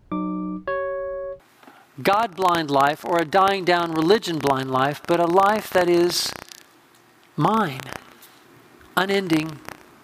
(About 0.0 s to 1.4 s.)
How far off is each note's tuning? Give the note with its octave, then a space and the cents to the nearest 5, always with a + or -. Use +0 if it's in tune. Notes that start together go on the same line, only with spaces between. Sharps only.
F#3 +0 D#4 -30 D6 +0
G4 -35 C#5 +0